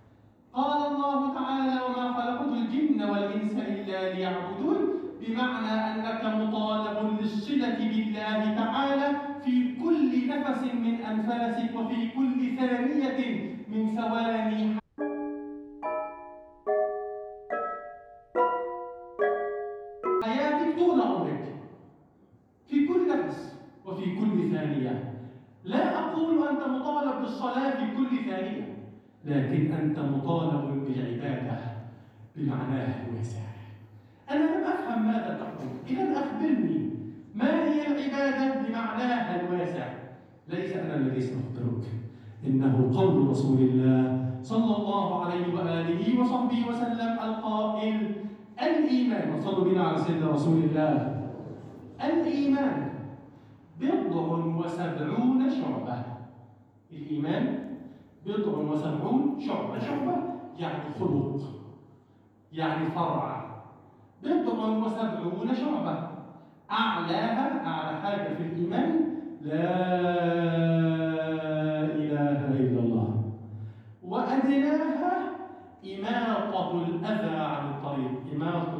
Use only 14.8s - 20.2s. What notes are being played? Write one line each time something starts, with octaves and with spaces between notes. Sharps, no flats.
D4 G#4 D5 G#5
F4 A#4 D#5 G#5 B5
G#4 D#5 F#5
A#4 D5 F5
F4 B4 F5 B5
G#4 D5 F5
F#4 A#4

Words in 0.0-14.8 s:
قال الله تعالى وما خلقت الجن والإنس إلا ليعبدون بمعنى أنك مطالب للصلة بالله تعالى في كل نفس من أنفاسك وفي كل ثانية من ثواني